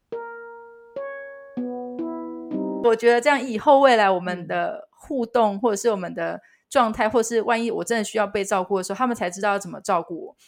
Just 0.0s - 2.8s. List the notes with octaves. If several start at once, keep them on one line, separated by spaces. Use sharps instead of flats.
A#4
C#5
B3
E4
G3 C4 D#4